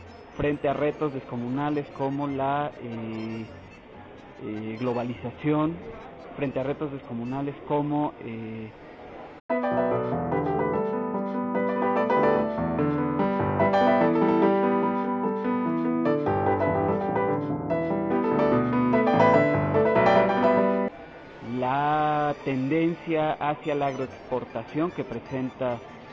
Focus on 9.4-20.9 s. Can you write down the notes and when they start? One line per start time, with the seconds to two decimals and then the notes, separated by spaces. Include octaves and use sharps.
9.49 B3 B4 E5
9.63 D5 G5
9.71 B1
9.77 B4 E5
9.91 B2 A4 D5
10.12 E1
10.31 D3 G4 B4
10.46 G4
10.53 A3
10.59 G4 B4
10.73 G3 A4
10.93 B3
11.14 G3
11.34 B3
11.55 G3 B4
11.69 D5
11.76 B3
11.82 G4 B4
11.96 A3 A4 D5
12.10 G4 B4
12.17 D2
12.23 A4 D5
12.36 A3 A4 D5
12.58 E2
12.79 D3
12.98 B3
13.19 G3
13.39 G1
13.59 G3 B4 E5
13.73 D5 G5
13.81 B3
13.87 B4 E5
14.00 E3 A4 D5
14.15 A4
14.22 G3
14.28 A4
14.42 G3 G4
14.63 B3
14.83 G3
15.04 B3
15.23 G3 A4
15.44 B3
15.65 E3
15.85 B3
16.05 D3 A4 D5
16.26 G1 G4
16.46 D3 G4 B4
16.60 B4 E5
16.67 E1
16.75 G4
16.88 G3 A4
17.01 G4
17.08 A1
17.15 G4 B4
17.28 D3
17.50 E1
17.70 E3 B4 E5
17.90 G3
18.10 B3 G4
18.24 A4
18.31 D2
18.39 A4 D5
18.52 B2
18.73 B3
18.93 A3 B4 E5
19.06 D5 G5
19.13 A1
19.20 B4 E5
19.33 D3 B4 E5
19.54 G1
19.74 A3 A4 D5
19.85 B4 E5
19.95 B1 B4 E5
20.06 D5 G5
20.15 G3 B4 E5
20.29 D5 G5
20.37 B3
20.43 B4 E5
20.57 G3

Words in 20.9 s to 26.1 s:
la tendencia hacia la agroexportación que presenta